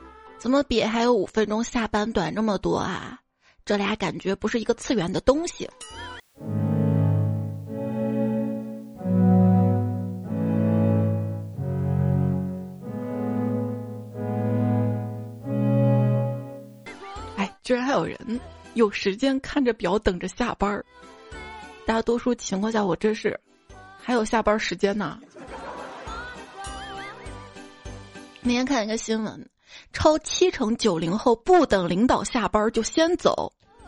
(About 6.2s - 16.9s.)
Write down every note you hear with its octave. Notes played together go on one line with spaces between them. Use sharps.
G#2 D#3 A3 C#4
B2 A3 C#4
G#2 F#3 B3
G#2 E3 A3 C#4
F#2 C#3 F#3
A2 G#3 B3
A2 G#3 B3
B2 G#3 C#4